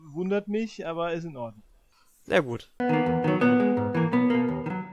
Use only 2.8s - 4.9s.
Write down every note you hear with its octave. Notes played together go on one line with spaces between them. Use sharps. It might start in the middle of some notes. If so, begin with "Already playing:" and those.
Already playing: B3
D#3 A#3
E2
D#3 F#3
A#2 B3
G#3
G#2
E3 A#3
B1 B3
B2 A#3
D#2
D#3
F#3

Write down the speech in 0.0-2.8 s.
wundert mich, aber ist in Ordnung. Sehr gut.